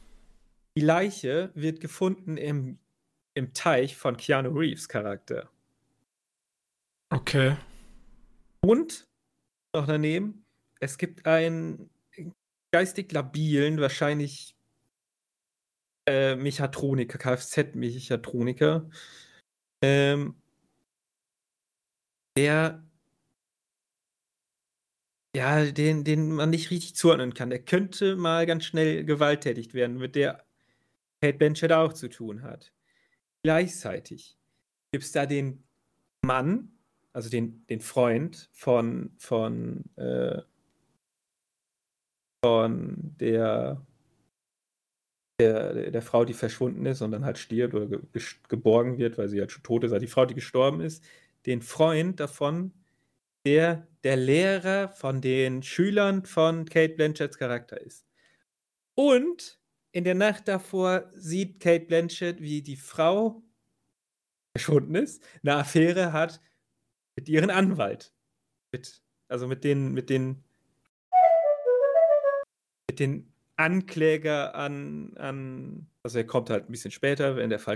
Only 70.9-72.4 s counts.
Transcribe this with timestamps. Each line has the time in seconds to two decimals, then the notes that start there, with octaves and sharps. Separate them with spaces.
71.13 F#5
71.22 E5
71.43 D5
71.65 B4
71.80 C#5
71.94 E5
72.08 D5
72.23 C#5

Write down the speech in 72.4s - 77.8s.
mit den Ankläger an, an, also er kommt halt ein bisschen später, wenn der Fall